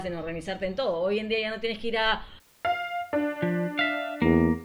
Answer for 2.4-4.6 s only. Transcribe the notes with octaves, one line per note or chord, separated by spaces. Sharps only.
F5
D4
F3
E5 F5
E2 A#3